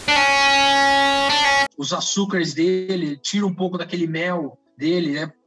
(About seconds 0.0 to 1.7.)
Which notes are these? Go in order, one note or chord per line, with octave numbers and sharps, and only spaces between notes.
D4
C#4
D4
C#4